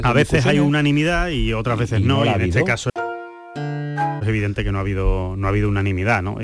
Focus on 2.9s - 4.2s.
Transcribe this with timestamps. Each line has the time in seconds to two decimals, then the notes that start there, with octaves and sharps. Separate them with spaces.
2.96 F4 A#4 F6
3.56 D3
3.98 E4 G#5 G6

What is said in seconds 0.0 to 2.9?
A veces hay unanimidad y otras veces Y no, no y ha en este caso